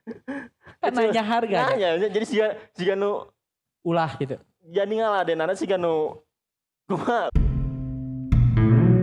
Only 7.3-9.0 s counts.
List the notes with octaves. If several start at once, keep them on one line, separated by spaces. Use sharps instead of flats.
C3
B2
A2
F#3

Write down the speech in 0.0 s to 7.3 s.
Kan nanya harga. nanya jadi siga siga nu Ulah gitu. jadi ngaladenana siga nu kumaha